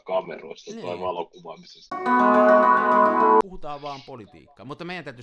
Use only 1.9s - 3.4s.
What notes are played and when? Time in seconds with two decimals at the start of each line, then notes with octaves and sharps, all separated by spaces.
1.91 F#4
2.06 B3
2.19 G#3
2.34 G#3
2.48 F#4
2.62 B3
2.77 G#3
2.91 G#3
3.05 E4
3.20 A3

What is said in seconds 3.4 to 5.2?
Puhutaan vaan politiikkaa, mutta meidän täytyy